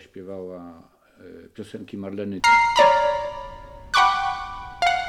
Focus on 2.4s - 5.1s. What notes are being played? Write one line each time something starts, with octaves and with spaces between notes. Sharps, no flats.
A#5 F6 C7
C#5 D5 A#5 B5
F#5 G5 B5 C#6 D6 F#6
F5 F#5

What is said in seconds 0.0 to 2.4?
śpiewała e, piosenki Marleny